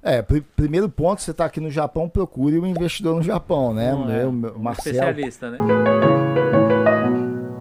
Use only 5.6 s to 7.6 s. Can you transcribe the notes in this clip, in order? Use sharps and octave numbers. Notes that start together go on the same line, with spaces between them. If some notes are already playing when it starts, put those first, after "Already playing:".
Already playing: A2 E3 G#4
B4
C#5
C#3 E3 C#5
B4
A2 E3 C#5
B4
D#5
B2 F#3